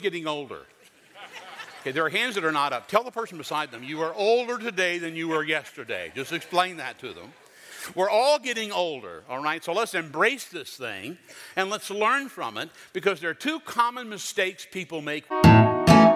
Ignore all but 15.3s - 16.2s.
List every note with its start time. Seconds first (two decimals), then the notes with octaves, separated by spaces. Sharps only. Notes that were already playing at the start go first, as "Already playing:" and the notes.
Already playing: D#4 F#4
15.44 A2
15.87 E3 A3 C#4